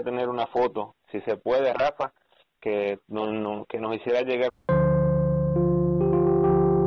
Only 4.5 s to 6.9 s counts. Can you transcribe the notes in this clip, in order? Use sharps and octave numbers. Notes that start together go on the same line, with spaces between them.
D2 D3 F3 C5
D2 D3 F3 F4
G4
F4
G4
D2 D3 F3 G4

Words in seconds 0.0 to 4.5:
tener una foto, si se puede, Rafa, que, no, que nos hiciera llegar